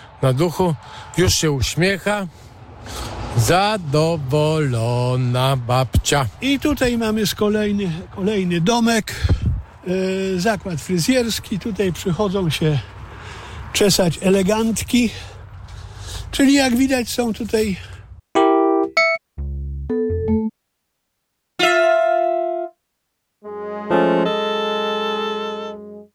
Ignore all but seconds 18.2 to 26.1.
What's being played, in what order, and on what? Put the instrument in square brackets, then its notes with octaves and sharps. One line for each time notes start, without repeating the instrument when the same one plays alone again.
[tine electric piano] E4 G4 A#4
E5 C#7
[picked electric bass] C#2
[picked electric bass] B3 [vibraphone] A4
[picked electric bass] E1 F2
[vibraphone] A3
[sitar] F4 E5
[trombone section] F#2 G#3
[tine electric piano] F3 C#4 [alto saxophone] A3
[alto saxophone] A4 [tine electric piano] D#5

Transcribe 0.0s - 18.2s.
na duchu. Już się uśmiecha. Zadowolona babcia. I tutaj mamy z kolejny, kolejny domek, e, zakład fryzjerski. Tutaj przychodzą się czesać elegantki. Czyli jak widać są tutaj